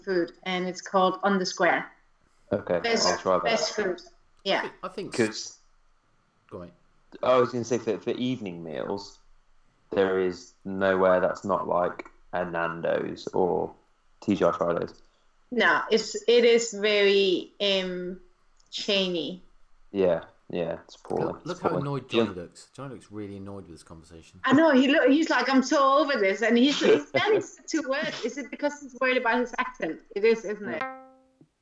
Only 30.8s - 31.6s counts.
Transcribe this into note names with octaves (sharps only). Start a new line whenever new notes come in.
C4